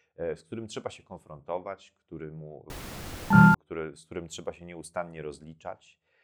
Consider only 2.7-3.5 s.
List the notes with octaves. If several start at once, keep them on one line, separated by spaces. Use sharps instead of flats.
B2 E3 G3 A5 F6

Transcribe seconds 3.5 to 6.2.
z którym trzeba się nieustannie rozliczać.